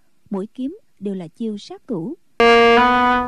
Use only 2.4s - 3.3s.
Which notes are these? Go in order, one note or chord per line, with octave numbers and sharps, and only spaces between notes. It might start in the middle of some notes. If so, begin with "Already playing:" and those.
Already playing: A#3
B3